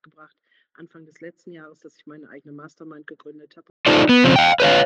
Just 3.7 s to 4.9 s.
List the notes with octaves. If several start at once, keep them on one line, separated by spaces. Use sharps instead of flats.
D#4 F4 A4 C5 D5
B3
C#3 F3 C4
F5 G5
B4 C#5 F5